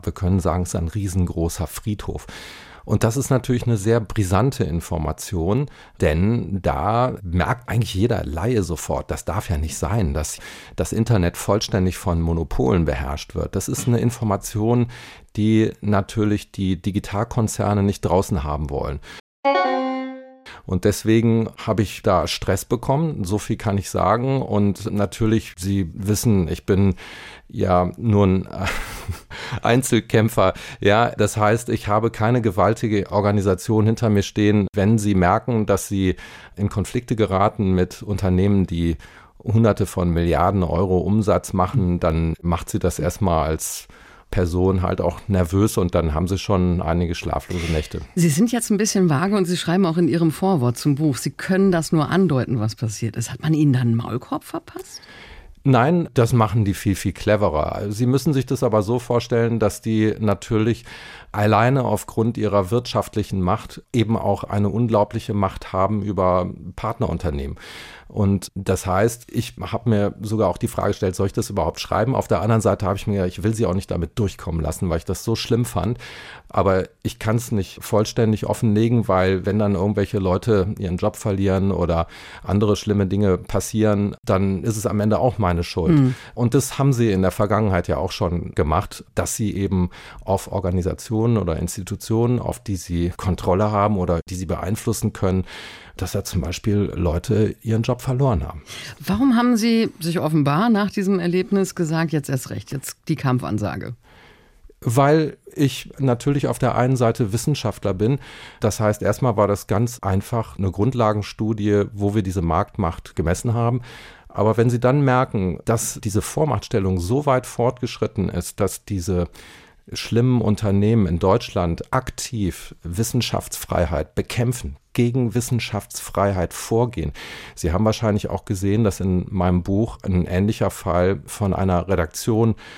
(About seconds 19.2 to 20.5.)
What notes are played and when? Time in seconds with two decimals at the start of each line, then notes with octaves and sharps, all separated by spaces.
19.45 C#4
19.55 F#4
19.65 C4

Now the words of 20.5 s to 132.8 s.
Und deswegen habe ich da Stress bekommen, so viel kann ich sagen. Und natürlich, Sie wissen, ich bin ja nur ein Einzelkämpfer. Ja, das heißt, ich habe keine gewaltige Organisation hinter mir stehen. Wenn Sie merken, dass Sie in Konflikte geraten mit Unternehmen, die Hunderte von Milliarden Euro Umsatz machen, dann macht sie das erstmal als Person halt auch nervös und dann haben sie schon einige schlaflose Nächte. Sie sind jetzt ein bisschen vage und Sie schreiben auch in Ihrem Vorwort zum Buch, Sie können das nur andeuten, was passiert ist. Hat man Ihnen dann einen Maulkorb verpasst? Nein, das machen die viel, viel cleverer. Sie müssen sich das aber so vorstellen, dass die natürlich alleine aufgrund ihrer wirtschaftlichen Macht eben auch eine unglaubliche Macht haben über Partnerunternehmen. Und das heißt, ich habe mir sogar auch die Frage gestellt, soll ich das überhaupt schreiben? Auf der anderen Seite habe ich mir, ich will sie auch nicht damit durchkommen lassen, weil ich das so schlimm fand. Aber ich kann es nicht vollständig offenlegen, weil wenn dann irgendwelche Leute ihren Job verlieren oder andere schlimme Dinge passieren, dann ist es am Ende auch meine Schuld. Mhm. Und das haben sie in der Vergangenheit ja auch schon gemacht, dass sie eben auf Organisationen oder Institutionen, auf die sie Kontrolle haben oder die sie beeinflussen können, dass da zum Beispiel Leute ihren Job verloren haben. Warum haben Sie sich offenbar nach diesem Erlebnis gesagt, jetzt erst recht, jetzt die Kampfansage? Weil ich natürlich auf der einen Seite Wissenschaftler bin. Das heißt, erstmal war das ganz einfach eine Grundlagenstudie, wo wir diese Marktmacht gemessen haben. Aber wenn Sie dann merken, dass diese Vormachtstellung so weit fortgeschritten ist, dass diese schlimmen Unternehmen in Deutschland aktiv Wissenschaftsfreiheit bekämpfen, gegen Wissenschaftsfreiheit vorgehen. Sie haben wahrscheinlich auch gesehen, dass in meinem Buch ein ähnlicher Fall von einer Redaktion